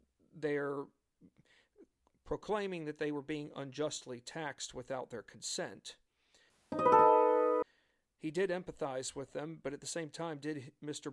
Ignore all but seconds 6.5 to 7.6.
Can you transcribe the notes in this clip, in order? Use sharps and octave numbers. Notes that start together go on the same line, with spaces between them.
D#4
D#5
B4
A4
D#5